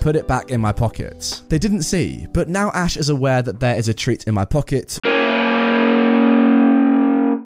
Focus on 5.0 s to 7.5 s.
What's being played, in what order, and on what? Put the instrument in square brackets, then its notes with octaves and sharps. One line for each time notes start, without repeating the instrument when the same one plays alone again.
[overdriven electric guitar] A#3 C#4